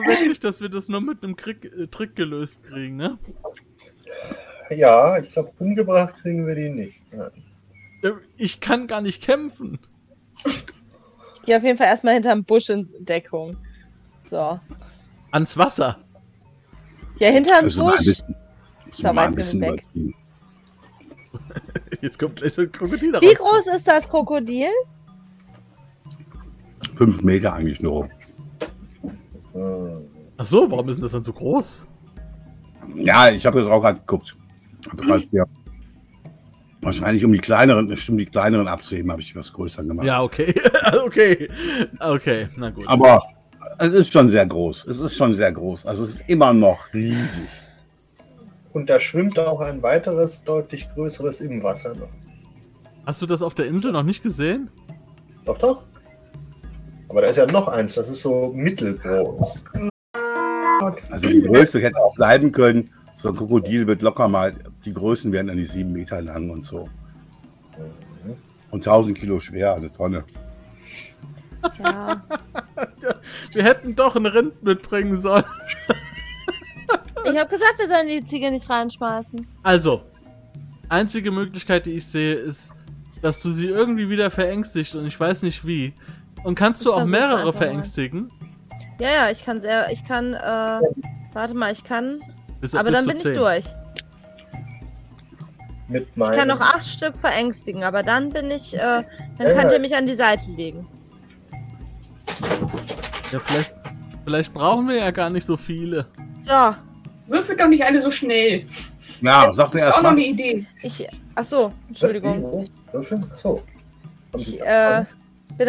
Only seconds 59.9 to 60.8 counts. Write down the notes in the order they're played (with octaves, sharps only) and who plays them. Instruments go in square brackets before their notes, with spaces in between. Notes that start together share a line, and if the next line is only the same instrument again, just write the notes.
[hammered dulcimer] A#3
E4
E4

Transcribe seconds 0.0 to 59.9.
wirklich, dass wir das nur mit einem Krieg, äh, Trick gelöst kriegen, ne? Ja, ich glaube, umgebracht kriegen wir die nicht. Nein. Äh, Ich kann gar nicht kämpfen. Ich gehe auf jeden Fall erstmal hinterm Busch in Deckung. So. Ans Wasser. Ja, hinterm ein Busch. bisschen, wir So, weit bin ich weg. Jetzt kommt gleich so ein Krokodil Wie raus. groß ist das Krokodil? Fünf Meter eigentlich nur. Hm. Ach so, warum ist denn das dann so groß? Ja, ich habe jetzt auch gerade geguckt. Hab grad hier- Wahrscheinlich um die kleineren, um die kleineren abzuheben, habe ich was größer gemacht. Ja, okay. okay. Okay, na gut. Aber es ist schon sehr groß. Es ist schon sehr groß. Also es ist immer noch riesig. Und da schwimmt auch ein weiteres, deutlich größeres im Wasser noch. Hast du das auf der Insel noch nicht gesehen? Doch, doch. Aber da ist ja noch eins, das ist so mittelgroß.